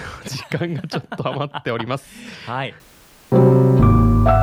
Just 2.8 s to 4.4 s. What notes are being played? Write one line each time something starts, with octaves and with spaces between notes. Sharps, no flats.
C3 F#3 G3
G1 D#2 G#2 D6
E5 F#5 E6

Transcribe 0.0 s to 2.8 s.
時間がちょっと余っております。はい。